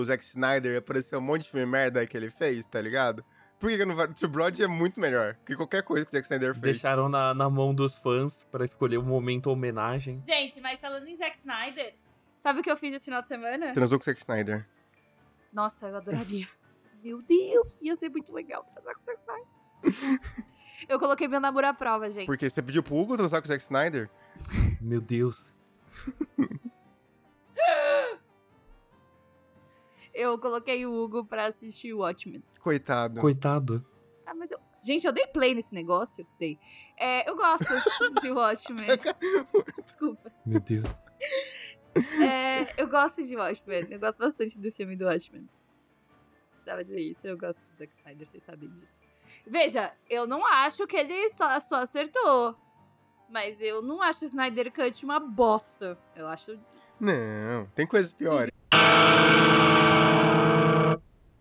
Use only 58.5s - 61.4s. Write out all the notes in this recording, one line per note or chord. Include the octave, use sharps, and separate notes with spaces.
D#3 E3 A3